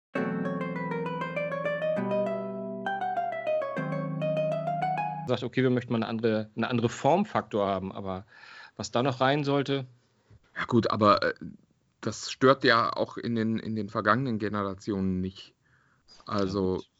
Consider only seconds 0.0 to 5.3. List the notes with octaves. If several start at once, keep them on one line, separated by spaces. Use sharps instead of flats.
E2 B2 F#3 A3 C4 C#5
C#5
C5
B4
A#4
B4
C5
D5
C#5
D5
D#5
B2 G3 B3
D#5
E5
G5
F#5
F5
E5
D#5
C#5
F#2 D#3 G#3 C4 C5
C#5
D#5
D#5
E5
F5
F#5
G#5